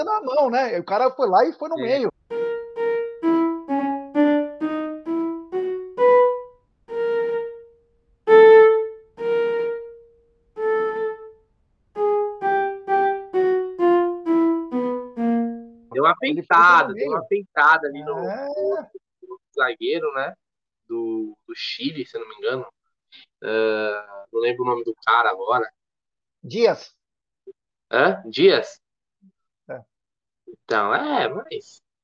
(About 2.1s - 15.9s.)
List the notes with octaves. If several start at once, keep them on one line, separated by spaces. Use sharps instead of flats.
A#4
A#4
E4
C#4
D4
D#4
E4
F#4
B4
A#4
A4
A#4
A4
G#4
G4
G4
F#4
F4
E4
B3
A#3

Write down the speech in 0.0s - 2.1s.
na mão, né? O cara foi lá e foi no é, meio.